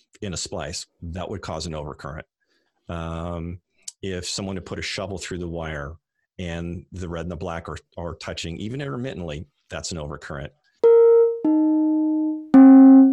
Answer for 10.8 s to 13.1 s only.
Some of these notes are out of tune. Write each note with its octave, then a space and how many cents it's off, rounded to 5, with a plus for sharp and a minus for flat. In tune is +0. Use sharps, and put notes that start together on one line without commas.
A#4 -10
D#4 -5
C4 +35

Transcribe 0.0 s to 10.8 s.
in a splice that would cause an overcurrent um, if someone had put a shovel through the wire and the red and the black are, are touching even intermittently that's an overcurrent